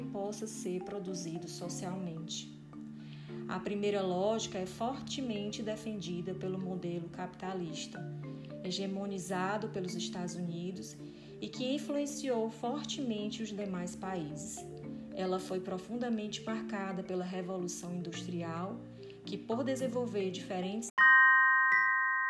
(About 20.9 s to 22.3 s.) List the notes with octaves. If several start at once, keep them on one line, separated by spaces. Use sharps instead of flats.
C6 D#6 G6 A#6
B6